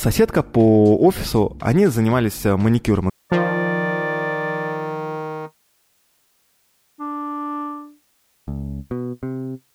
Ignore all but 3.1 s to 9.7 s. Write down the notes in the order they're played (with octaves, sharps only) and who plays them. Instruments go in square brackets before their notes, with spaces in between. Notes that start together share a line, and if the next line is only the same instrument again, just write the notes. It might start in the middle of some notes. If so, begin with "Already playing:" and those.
[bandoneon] D#3 [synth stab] F3 [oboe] D5
[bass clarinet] D4
[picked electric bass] C#2
B2
C3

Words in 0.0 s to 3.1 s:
соседка по офису, они занимались э, маникюром,